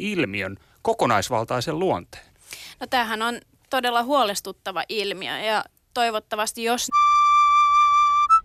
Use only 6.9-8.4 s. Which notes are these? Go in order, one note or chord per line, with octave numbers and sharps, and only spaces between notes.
D6
E6